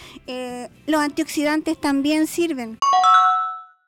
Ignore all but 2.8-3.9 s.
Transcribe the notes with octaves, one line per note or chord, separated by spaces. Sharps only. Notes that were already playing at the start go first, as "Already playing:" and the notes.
C#6
F#5
E6
F#6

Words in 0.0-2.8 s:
Eh, los antioxidantes también sirven.